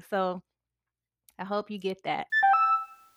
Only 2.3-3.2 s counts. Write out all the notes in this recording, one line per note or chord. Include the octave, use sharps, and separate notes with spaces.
A6
G5
E6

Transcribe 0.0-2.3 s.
So I hope you get that.